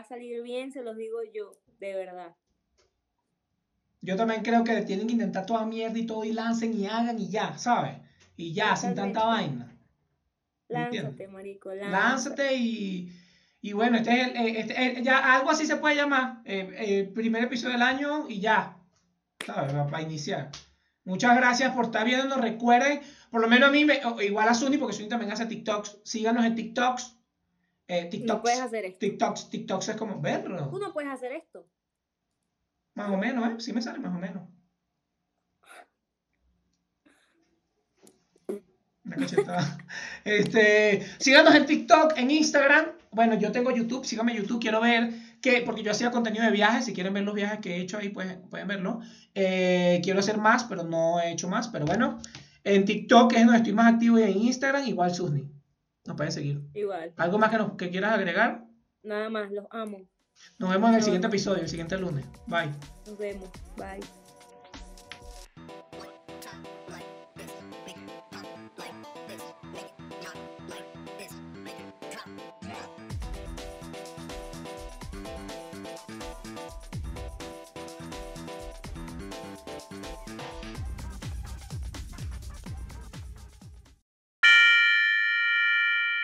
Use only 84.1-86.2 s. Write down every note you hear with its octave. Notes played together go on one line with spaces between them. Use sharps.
F6 A6 A#6 D7 F#7 G7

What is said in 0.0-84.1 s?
a salir bien, se los digo yo, de verdad. Yo también creo que tienen que intentar toda mierda y todo y lancen y hagan y ya, ¿sabes? Y ya, sin tanta vaina. Lánzate, marico, lánzate. Lánzate y, y bueno, este es el, este, ya algo así se puede llamar, eh, el primer episodio del año y ya, ¿sabes? Para iniciar. Muchas gracias por estar viendo. Recuerden, por lo menos a mí, me, igual a Suni, porque Suni también hace TikToks. Síganos en TikToks. Eh, TikToks. No puedes hacer esto. TikToks, TikToks es como verlo. Tú no puedes hacer esto. Más o menos, ¿eh? Sí me sale más o menos. Una cachetada. Este, síganos en TikTok, en Instagram. Bueno, yo tengo YouTube, síganme en YouTube, quiero ver que, porque yo hacía contenido de viajes, si quieren ver los viajes que he hecho ahí pueden, pueden verlo. Eh, quiero hacer más, pero no he hecho más, pero bueno. En TikTok es donde estoy más activo y en Instagram igual Susni. Nos pueden seguir. Igual. ¿Algo más que, nos, que quieras agregar? Nada más, los amo. Nos vemos en el siguiente episodio, el siguiente lunes. Bye. Nos vemos. Bye.